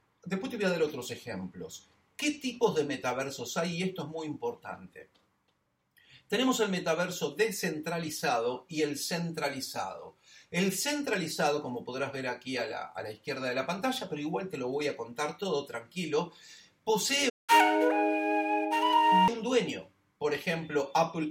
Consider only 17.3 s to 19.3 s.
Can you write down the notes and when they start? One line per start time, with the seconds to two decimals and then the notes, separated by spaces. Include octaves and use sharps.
17.50 D#4 G#4 D#5 A#5
17.60 F#5
17.81 B4
17.91 G#5
18.71 A#5
18.82 B5
18.93 A#5
19.12 F#3